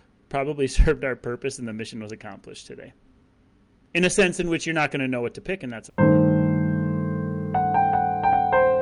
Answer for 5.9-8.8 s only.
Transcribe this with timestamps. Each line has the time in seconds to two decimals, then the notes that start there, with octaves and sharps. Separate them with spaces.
5.98 G2 D#3 A3 C5
7.54 F#5
7.74 G5
7.93 F#5
8.23 G5
8.33 F#5
8.52 C5